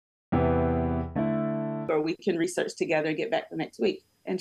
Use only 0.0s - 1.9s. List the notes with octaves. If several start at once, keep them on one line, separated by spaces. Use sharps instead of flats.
E2 C3 E3 B3
D3 A3 E4